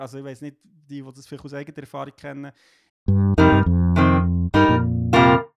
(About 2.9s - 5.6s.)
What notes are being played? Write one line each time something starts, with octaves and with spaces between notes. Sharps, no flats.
G2
F2 C3 G3 D#4 A#4
G2
F2
C3 D#3 C4
G2 G3 D#4 A#4
F2 A#2
C3 G3 A#3 F4 A#4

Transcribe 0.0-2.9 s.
Also, ich weiß nicht, die, die das vielleicht aus eigener Erfahrung kennen,